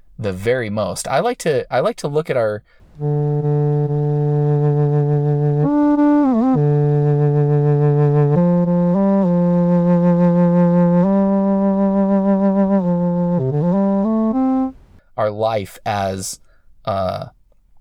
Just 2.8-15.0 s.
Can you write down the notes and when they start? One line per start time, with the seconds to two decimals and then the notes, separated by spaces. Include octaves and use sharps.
2.98 D3
3.42 D3
3.88 D3
5.67 D4
5.97 D4
6.26 C4
6.35 A3
6.43 C4
6.56 D3
8.36 F3
8.66 F3
8.95 G3
9.26 F3
11.06 G3
12.84 F3
13.39 C3
13.52 D3
13.63 F3
13.73 G3
14.05 A3
14.34 C4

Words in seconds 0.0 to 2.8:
the very most. I like to I like to look at our